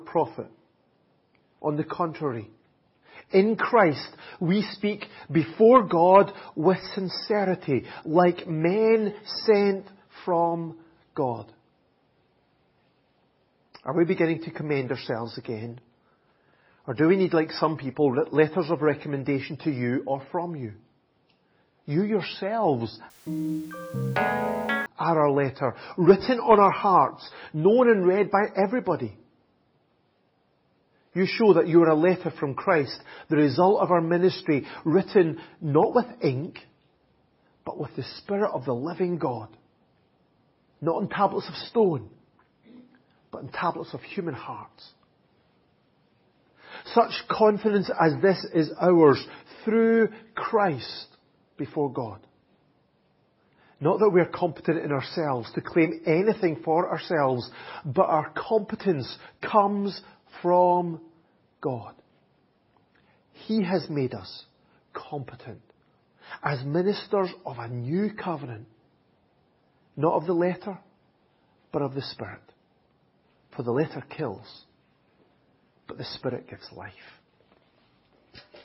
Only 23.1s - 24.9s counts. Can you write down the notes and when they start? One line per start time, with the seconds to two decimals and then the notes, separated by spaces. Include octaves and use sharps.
23.27 E3 F3 D#4
23.71 C5 D6 G6
23.94 C3 G3 A#4
24.16 E2 G#3 A3 B4 D#5
24.69 C#4